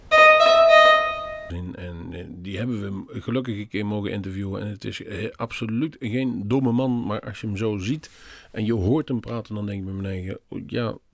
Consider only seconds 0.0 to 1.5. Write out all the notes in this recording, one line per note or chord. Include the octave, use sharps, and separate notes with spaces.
D#5
E5
D#5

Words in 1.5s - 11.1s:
in. En die hebben we gelukkig een keer mogen interviewen. En het is absoluut geen domme man, maar als je hem zo ziet en je hoort hem praten, dan denk ik bij mijn eigen, ja,